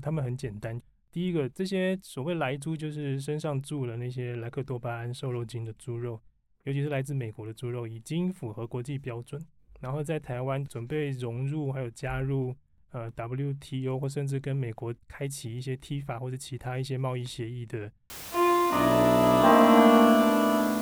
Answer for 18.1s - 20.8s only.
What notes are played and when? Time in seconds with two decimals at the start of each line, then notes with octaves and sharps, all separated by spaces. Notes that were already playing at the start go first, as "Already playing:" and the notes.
18.32 F4
18.72 B1 D4 E4 D5 D#5 A#5
19.41 A3 A#3 C4 D#4
19.75 B2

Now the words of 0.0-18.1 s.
他们很简单，第一个，这些所谓莱猪就是身上注了那些莱克多巴胺瘦肉精的猪肉。尤其是来自美国的猪肉已经符合国际标准，然后在台湾准备融入还有加入 呃 WTO 或甚至跟美国开启一些 T 法或者其他一些贸易协议的